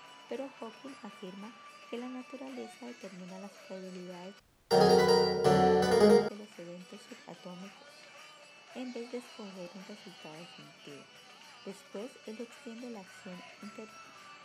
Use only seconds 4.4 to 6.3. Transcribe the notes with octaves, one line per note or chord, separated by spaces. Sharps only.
F2 D#3 F#3 A#4 A#5
G#4 G#5
A#4 A#5
B4 B5
A#4 A#5
F2 D3 F#3 D4
B3 B4
A#3 A#4
G#3 G#4
A#3 A#4